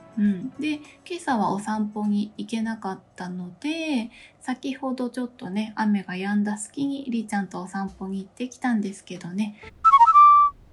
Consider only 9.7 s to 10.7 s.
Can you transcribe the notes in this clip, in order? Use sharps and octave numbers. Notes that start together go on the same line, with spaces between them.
E6
C#6
A#5
E6
D6